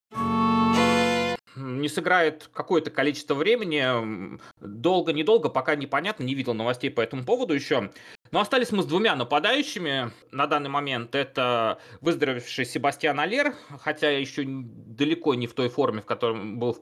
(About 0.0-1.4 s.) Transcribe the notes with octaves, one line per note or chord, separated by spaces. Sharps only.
F#1 A#3 A4 C#6
F4 B4